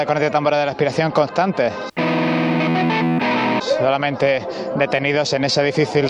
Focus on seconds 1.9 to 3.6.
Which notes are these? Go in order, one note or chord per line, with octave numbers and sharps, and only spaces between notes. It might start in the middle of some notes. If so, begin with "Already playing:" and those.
E3 B3 D#4
D#4
F#4
A4
B2 G#3 B3 D#4 G#4
B4
A4